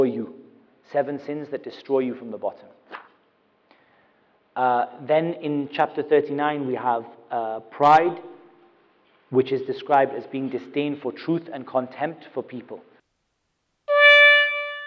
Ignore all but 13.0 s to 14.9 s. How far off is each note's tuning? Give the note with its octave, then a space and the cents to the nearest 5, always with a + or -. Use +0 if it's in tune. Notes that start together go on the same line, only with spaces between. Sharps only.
D5 -15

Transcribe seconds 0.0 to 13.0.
you. Seven sins that destroy you from the bottom. Uh, then in chapter 39, we have uh, pride, which is described as being disdain for truth and contempt for people.